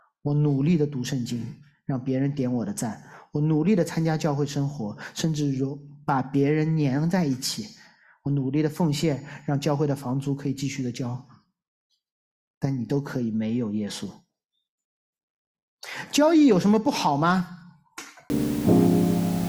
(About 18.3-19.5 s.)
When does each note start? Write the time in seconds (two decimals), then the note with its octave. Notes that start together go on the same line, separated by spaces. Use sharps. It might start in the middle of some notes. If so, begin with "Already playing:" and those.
Already playing: D2 C3 G3 A#3
18.64 A#1 G#2 F3 C4